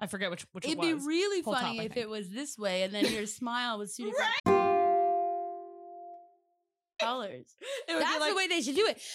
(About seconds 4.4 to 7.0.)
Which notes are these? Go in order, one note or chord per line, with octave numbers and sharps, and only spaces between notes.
F4 G4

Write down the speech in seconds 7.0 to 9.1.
colors. It would be That's like- the way they should do it.